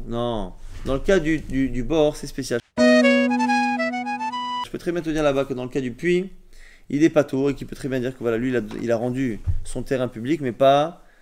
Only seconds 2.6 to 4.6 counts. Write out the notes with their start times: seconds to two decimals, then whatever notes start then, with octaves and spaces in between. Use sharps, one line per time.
2.78 B3 D#5
3.03 C#5
3.29 G#5
3.38 A5
3.48 G#5
3.78 E5
3.92 F#5
4.05 G#5
4.19 A5
4.32 B5